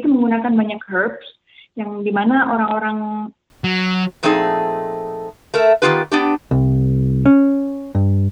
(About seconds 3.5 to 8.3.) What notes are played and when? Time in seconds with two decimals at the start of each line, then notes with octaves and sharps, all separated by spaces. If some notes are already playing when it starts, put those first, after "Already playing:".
3.64 F#3
4.23 A#2 F3 A3 C4 D#4 G#4
5.54 A3 A#4 E5
5.82 D#3 E3 B3 F4 G4 B4
6.11 B3 D4 G4
6.51 C2
7.26 C#4
7.95 G2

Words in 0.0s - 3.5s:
itu menggunakan banyak herbs, yang di mana orang-orang